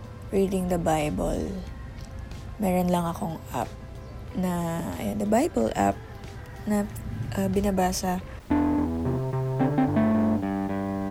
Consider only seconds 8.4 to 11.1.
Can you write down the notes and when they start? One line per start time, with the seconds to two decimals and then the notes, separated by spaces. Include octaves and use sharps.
8.50 E2 D4
8.78 E2
9.05 C3
9.33 C3
9.60 D3 C4
9.78 C4
9.87 G2
9.96 A3
10.14 G2
10.42 G2
10.69 G2